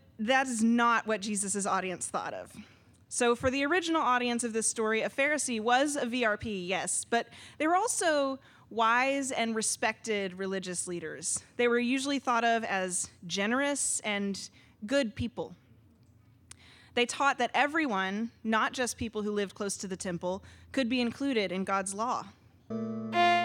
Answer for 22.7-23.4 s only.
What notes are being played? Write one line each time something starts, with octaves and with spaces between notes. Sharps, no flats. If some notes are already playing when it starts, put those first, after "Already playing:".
Already playing: A#2 A3
F4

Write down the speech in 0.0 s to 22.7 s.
that is not what Jesus' audience thought of. So, for the original audience of this story, a Pharisee was a VRP, yes, but they were also wise and respected religious leaders. They were usually thought of as generous and good people. They taught that everyone, not just people who lived close to the temple, could be included in God's law.